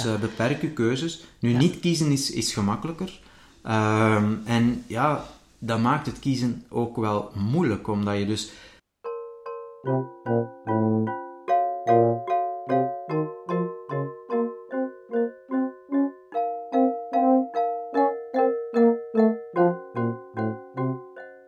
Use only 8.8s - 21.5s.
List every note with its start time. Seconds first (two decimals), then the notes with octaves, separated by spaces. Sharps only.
9.04 A#4 C#5 A5 C6
9.46 A#4 C#5 A5 C6
9.85 C3 C#4 F4 C5
10.26 A#2 C#4 F4 C5
10.66 A2 C#4 F4 C5
11.07 C#4 F4 C5
11.48 F#4 A4 C#5 F5
11.87 A#2 F#4 A4 C#5 F5
12.28 F#4 A4 C#5 F5
12.69 C3 F#4 A4 C#5 F5
13.09 D#3 F#4 A#4 D#5 A5 C6
13.49 F3 F#4 A#4 D#5 A5 C6
13.89 C#3 F#4 A#4 D#5 A5 C6
14.30 A#3 F#4 A#4 D#5 A5 C6
14.71 C4 F#4 C5 D#5
15.11 A#3 F#4 C5 D#5
15.51 C4 F#4 C5 D#5
15.91 C#4 F#4 C5 D#5
16.32 D#4 A#4 F5 A5
16.72 C4 D#4 A#4 F5 A5
17.13 C4 D#4 A#4 F5 A5
17.54 D#4 A#4 F5 A5
17.94 C#4 A#4 D#5 F#5
18.34 C4 A#4 D#5 F#5
18.74 A#3 A#4 D#5 F#5
19.15 A3 A#4 D#5 F#5
19.55 F3 C#4 F#4 C5 F#5
19.95 A#2 C#4 F#4 C5 F#5
20.36 A2 C#4 F#4 C5 F#5
20.77 C3 C#4 F#4 C5 F#5
21.17 C5 D#5 F#5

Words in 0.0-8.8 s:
Uh, beperk je keuzes. Nu, ja. niet kiezen is, is gemakkelijker. Um, en ja, dat maakt het kiezen ook wel moeilijk, omdat je dus...